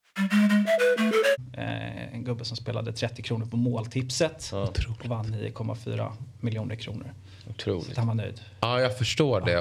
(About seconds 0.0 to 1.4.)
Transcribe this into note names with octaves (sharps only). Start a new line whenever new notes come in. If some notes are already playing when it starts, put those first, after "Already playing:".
G3
G#3
G#3
E5
B4
A3
A4
C#5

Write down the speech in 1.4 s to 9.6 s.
Eh, en gubbe som spelade 30 kronor på måltipset. Och vann 9,4 miljoner kronor. Otroligt. Så han var nöjd. Ja, jag förstår det.